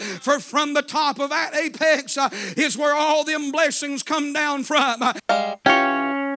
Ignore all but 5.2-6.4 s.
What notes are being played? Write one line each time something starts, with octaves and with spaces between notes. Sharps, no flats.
G3 G#3 F5
E3 C#4 F4 G4 C#5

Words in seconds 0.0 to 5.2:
For from the top of that apex is where all them blessings come down from.